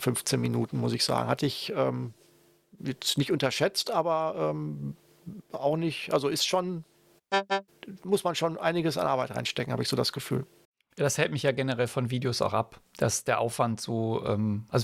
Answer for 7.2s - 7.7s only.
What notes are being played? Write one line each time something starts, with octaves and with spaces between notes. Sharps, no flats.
G3
G3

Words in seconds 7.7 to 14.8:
muss man schon einiges an Arbeit reinstecken, habe ich so das Gefühl. Das hält mich ja generell von Videos auch ab, dass der Aufwand so, ähm, also